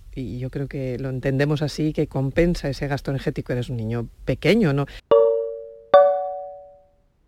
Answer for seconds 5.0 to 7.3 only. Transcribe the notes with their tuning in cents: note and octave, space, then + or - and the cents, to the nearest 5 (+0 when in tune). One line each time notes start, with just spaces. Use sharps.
A#4 -25 C#5 +40
D5 -45 F#5 +0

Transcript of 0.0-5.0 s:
y yo creo que lo entendemos así, que compensa ese gasto energético. Eres un niño pequeño, ¿no?